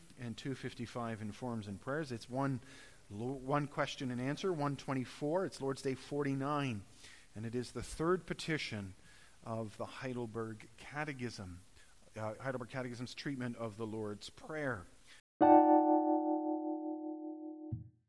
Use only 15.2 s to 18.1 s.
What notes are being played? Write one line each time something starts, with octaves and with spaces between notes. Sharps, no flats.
D#4 F4 D5 F#5 G5 A5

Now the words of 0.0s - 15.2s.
and 255 in forms and prayers. It's one, one question and answer, 124. It's Lord's Day 49, and it is the third petition of the Heidelberg Catechism, uh, Heidelberg Catechism's treatment of the Lord's Prayer.